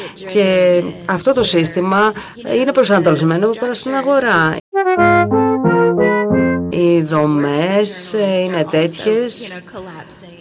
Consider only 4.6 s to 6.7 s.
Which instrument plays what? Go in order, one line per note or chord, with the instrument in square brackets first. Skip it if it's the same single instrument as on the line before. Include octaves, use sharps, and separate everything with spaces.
[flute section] G4
F#4
[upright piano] G#2 [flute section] F4
[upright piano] C4 [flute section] A4
[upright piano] F3 [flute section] A#4
[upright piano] G#3 [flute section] B4
[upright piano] F2 [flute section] C5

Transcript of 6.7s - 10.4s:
Οι δομές είναι τέτοιες